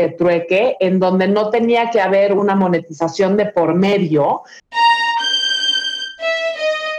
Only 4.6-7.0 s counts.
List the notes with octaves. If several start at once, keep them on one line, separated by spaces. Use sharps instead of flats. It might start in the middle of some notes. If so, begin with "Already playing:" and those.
A#5
G6
E5
D#5